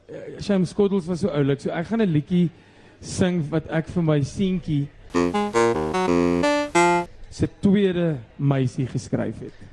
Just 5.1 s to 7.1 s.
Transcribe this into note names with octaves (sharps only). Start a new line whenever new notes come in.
F2
G#3
A#2
D#2
F#3
F2
D4
F3